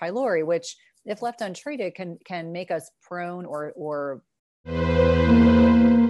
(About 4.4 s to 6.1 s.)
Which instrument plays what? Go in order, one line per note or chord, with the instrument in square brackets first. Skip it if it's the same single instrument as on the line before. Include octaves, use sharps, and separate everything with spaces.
[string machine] E2 B4 C5
[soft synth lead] A#3